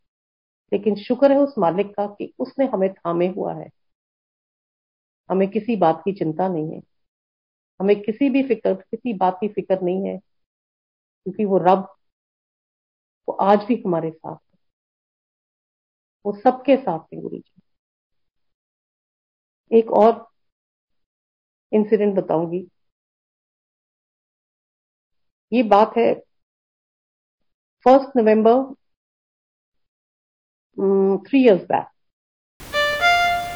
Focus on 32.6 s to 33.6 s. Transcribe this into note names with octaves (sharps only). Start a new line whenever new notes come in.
D5
F5